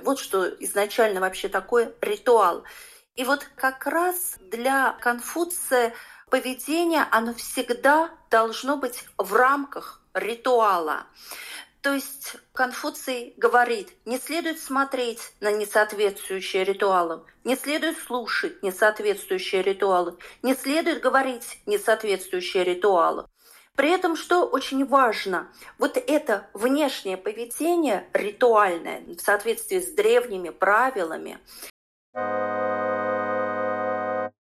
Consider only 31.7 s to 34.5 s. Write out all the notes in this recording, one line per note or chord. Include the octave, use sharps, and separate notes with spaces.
G#2 B3 C5 D#5 F#5